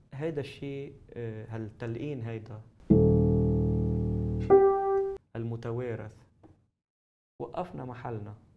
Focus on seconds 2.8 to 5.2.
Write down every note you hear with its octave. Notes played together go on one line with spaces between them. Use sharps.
D#1
G4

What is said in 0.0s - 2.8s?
هيدا الشيء هالتلقين هيدا